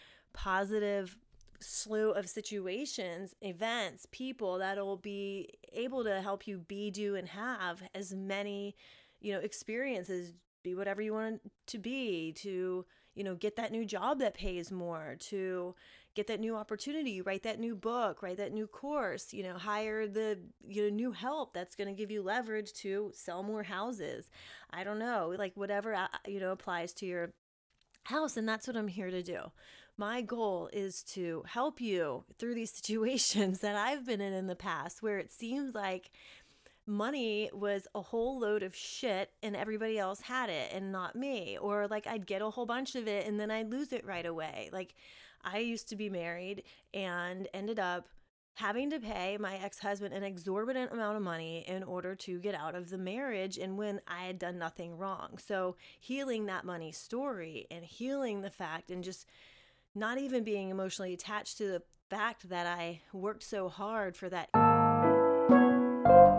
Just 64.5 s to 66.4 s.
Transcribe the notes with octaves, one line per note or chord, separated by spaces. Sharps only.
G#2 D#3 A#3 A5 E6
C#4 E4 B4
B3 C#5
G1 C5 F5